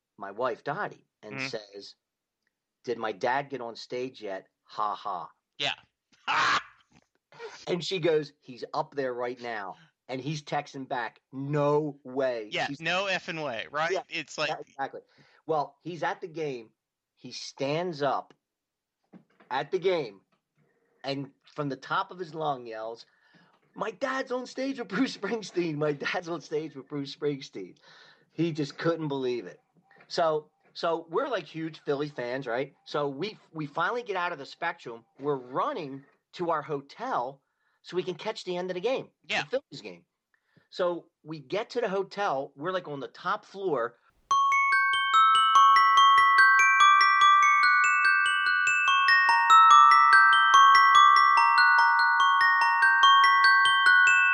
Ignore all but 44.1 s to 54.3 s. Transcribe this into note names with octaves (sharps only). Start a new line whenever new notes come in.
C#6
C#7
G6
G7
E6
F#7
C#6
B6
C#6
B6
G6
D7
D6
B6
D6
C#7
F#6
E7
G6
F#7
F#6
E7
C#6
A#6
A#5
E6
D6
B6
G6
G7
C#6
B6
D6
B6
A#5
F#6
A#5
F#6
C#6
A#6
A#5
G6
C#6
B6
G6
G7
F#6
E7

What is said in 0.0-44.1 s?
my wife Dottie and Mhm. says, "Did my dad get on stage yet?" Ha ha. Yeah. Ah! And she goes, "He's up there right now." And he's texting back, "No way." Yeah, She's- no effing way, right? Yeah, it's like exactly. Well, he's at the game. He stands up at the game and from the top of his lung yells, My dad's on stage with Bruce Springsteen. My dad's on stage with Bruce Springsteen. He just couldn't believe it. So so we're like huge Philly fans, right? So we we finally get out of the spectrum. We're running to our hotel so we can catch the end of the game. Yeah. The Phillies game. So we get to the hotel. We're like on the top floor.